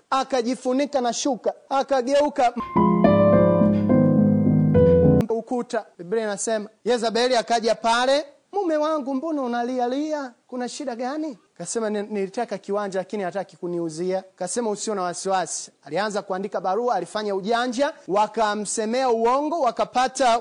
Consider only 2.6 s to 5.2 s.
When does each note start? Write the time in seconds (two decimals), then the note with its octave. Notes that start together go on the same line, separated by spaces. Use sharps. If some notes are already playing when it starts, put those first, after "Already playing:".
Already playing: C6
2.76 F3 G#3 B5
3.04 G#2 D5
3.33 F3 G#3 C5
3.61 G#2
3.89 D#3 B3 C5
4.18 G#2
4.46 D#3 B3
4.74 F2 B4
5.02 D3 G#3 C4